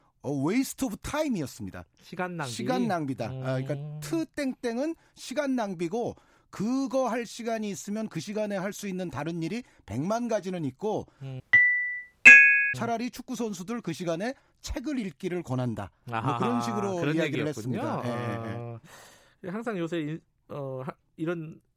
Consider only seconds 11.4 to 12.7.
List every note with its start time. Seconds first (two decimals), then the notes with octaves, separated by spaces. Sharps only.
11.53 B6
12.26 G#6 C7 C#7 D#7 E7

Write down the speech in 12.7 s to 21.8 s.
차라리 축구 선수들 그 시간에 책을 읽기를 권한다. 뭐 그런 식으로 그런 이야기를 얘기였군요. 했습니다. 아, 예, 예. 항상 요새 어, 이런